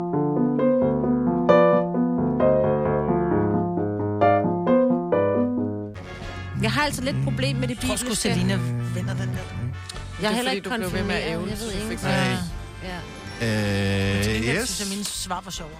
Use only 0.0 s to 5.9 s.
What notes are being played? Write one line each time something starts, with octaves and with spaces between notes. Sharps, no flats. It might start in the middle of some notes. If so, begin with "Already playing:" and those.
Already playing: F3
D3
B3
B3 C5
D2
B3
F3
F3 B4 D5
F3
B3
D2
D2 C5 D#5
D2
D2
F3
G#2
F3
G#2
G#2
G#2 D5 F5
F3
B3 C5
F3
G#2 B4 D5
B3
G#2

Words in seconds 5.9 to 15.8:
Jeg har altså lidt problem med det Jeg tror sgu, bibelske. Selina vinder den der. Jeg er Det er heller ikke du blev ved med at konfirmeret. Jeg ved ikke. Nej. Ja. Øh, yes. synes jeg, mine svar var sjovere.